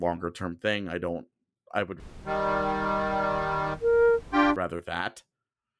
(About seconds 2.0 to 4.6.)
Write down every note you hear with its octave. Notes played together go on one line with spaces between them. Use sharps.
D#3 G3
A#4
D4 F4 G4 G5